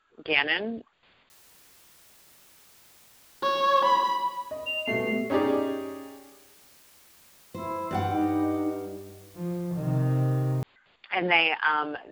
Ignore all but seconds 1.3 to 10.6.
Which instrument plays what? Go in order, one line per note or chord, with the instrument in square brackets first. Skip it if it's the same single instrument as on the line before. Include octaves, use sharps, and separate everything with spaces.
[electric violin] C#5
B5
[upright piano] D#5
[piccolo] F7
[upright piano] B2 G3 A3 [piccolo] C7
[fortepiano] C#4 D#4 G4 G#4 D5
[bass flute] E4 [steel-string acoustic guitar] C5
[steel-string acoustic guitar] G2 G4 F#5
[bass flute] D#4
[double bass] F3
C3 D#3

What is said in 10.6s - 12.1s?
and they um,